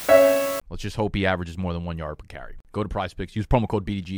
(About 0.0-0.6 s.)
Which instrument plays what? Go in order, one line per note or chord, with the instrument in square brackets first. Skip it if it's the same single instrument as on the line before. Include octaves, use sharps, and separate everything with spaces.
[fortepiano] C#4 C#5 E5